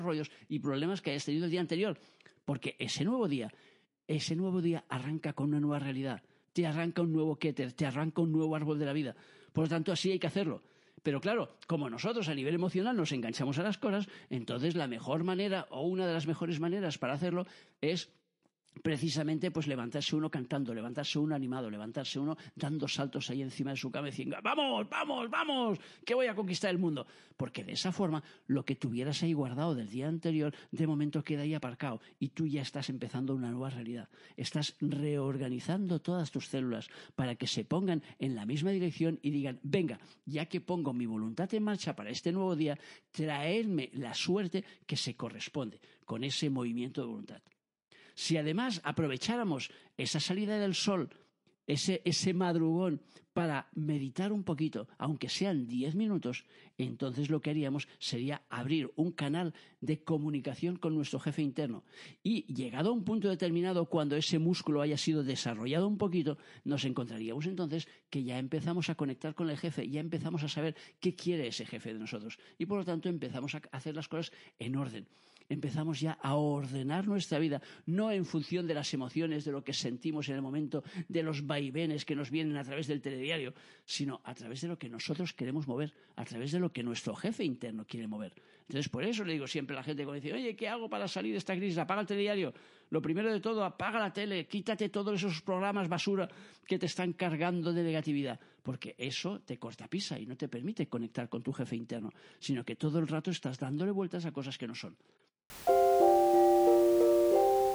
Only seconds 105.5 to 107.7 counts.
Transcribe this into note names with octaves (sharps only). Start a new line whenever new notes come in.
G4 C5 F5
F4 D5 G5
F4 D5 G5
F4 A#4 D5
F4 A#4 D5
G4 C5 G5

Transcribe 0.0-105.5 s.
rollos y problemas que hayas tenido el día anterior, porque ese nuevo día, ese nuevo día arranca con una nueva realidad te arranca un nuevo Keter, te arranca un nuevo árbol de la vida. Por lo tanto, así hay que hacerlo. Pero claro, como nosotros a nivel emocional nos enganchamos a las cosas, entonces la mejor manera o una de las mejores maneras para hacerlo es precisamente pues levantarse uno cantando, levantarse uno animado, levantarse uno dando saltos ahí encima de su cama y diciendo, vamos, vamos, vamos, que voy a conquistar el mundo. Porque de esa forma lo que tuvieras ahí guardado del día anterior de momento queda ahí aparcado y tú ya estás empezando una nueva realidad. Estás reorganizando todas tus células para que se pongan en la misma dirección y digan, venga, ya que pongo mi voluntad en marcha para este nuevo día, traerme la suerte que se corresponde con ese movimiento de voluntad. Si además aprovecháramos esa salida del sol, ese, madrugón, para meditar un poquito, aunque sean diez minutos, entonces lo que haríamos sería abrir un canal de comunicación con nuestro jefe interno. Y llegado a un punto determinado, cuando ese músculo haya sido desarrollado un poquito, nos encontraríamos entonces que ya empezamos a conectar con el jefe, ya empezamos a saber qué quiere ese jefe de nosotros. Y por lo tanto empezamos a hacer las cosas en orden empezamos ya a ordenar nuestra vida, no en función de las emociones, de lo que sentimos en el momento, de los vaivenes que nos vienen a través del telediario, sino a través de lo que nosotros queremos mover, a través de lo que nuestro jefe interno quiere mover. Entonces, por eso le digo siempre a la gente cuando dice, oye, ¿qué hago para salir de esta crisis? Apaga el telediario. Lo primero de todo, apaga la tele, quítate todos esos programas basura que te están cargando de negatividad, porque eso te corta pisa y no te permite conectar con tu jefe interno, sino que todo el rato estás dándole vueltas a cosas que no son.